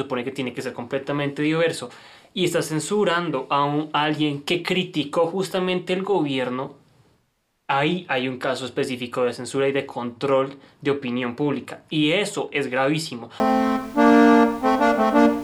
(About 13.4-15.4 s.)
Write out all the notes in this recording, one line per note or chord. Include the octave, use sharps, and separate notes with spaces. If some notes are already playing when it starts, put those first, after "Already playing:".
Already playing: A3 C4
A#3 D4
A3 C4
A#3 D4
A3 C4
A#3 D4